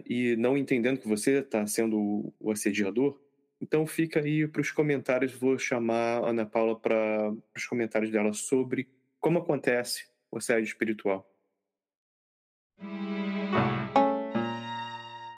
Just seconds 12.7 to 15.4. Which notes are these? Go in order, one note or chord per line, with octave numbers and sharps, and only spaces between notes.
G3 G#3 E4
C2 A2 F#4
A3 C#4
A#2 A#5